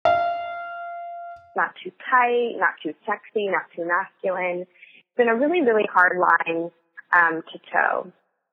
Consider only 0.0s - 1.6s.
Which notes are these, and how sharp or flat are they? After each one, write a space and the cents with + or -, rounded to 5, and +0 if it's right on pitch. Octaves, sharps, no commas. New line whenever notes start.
F5 -20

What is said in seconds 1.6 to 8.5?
not too tight, not too sexy, not too masculine. It's been a really, really hard line um, to toe.